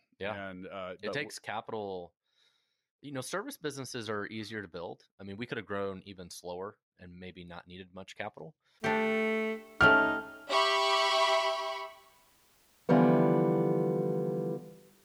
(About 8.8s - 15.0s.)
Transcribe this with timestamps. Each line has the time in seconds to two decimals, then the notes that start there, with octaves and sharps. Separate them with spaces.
8.84 A3 D4 G4
9.81 A3 C#4 D#4 G4 F6
10.50 G4 E5 B5 C#6
12.89 D3 E3 F3 G3 B3